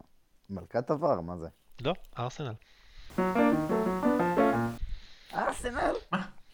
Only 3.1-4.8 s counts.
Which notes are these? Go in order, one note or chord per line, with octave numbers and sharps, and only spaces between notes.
F#3
A#3 D4
D#3
F#3 A3
F#3
B3 D4
F3
A3 C#4 F4
A#2